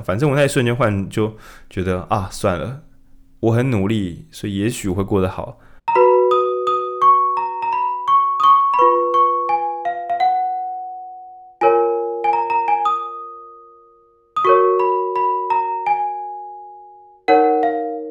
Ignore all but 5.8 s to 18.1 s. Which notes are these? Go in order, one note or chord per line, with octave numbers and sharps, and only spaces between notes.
A#5
F#4 B4 B5
D#6
D#6
C#6
A#5
A#5
B5
C#6
D#6
C#6
B5
F4 B4 C#6
C#6
G#5
F5
F5
F#5
F4 A#4 C#5 G#5
G#5
A#5
A#5
G#5
D#6
D#6
F#4 A#4 C#5 C#6
B5
B5
A#5
G#5
D#4 A#4 C#5 F#5
F5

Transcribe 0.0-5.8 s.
反正我那一瞬间忽然就觉得啊，算了，我很努力，所以也许会过得好。